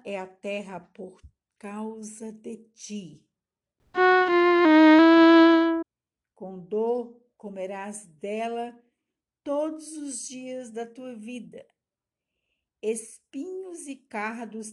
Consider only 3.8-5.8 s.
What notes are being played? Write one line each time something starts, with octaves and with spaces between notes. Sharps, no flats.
F#4
F4
D#4
E4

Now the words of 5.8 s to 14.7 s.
Com dor comerás dela todos os dias da tua vida. Espinhos e cardos